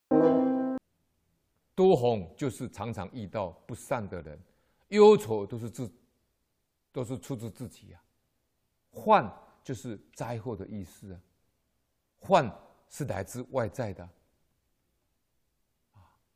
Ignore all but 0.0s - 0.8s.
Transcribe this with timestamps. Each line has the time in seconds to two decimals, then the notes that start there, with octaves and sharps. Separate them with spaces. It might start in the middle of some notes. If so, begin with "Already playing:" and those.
0.11 D#3 C4
0.20 E3